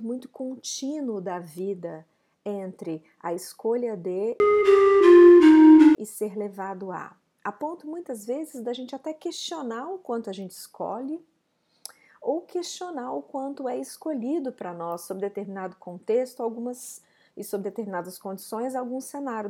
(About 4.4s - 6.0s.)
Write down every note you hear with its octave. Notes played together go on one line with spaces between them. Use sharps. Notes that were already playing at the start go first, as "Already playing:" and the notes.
Already playing: G#4
G4
F4
D#4
D4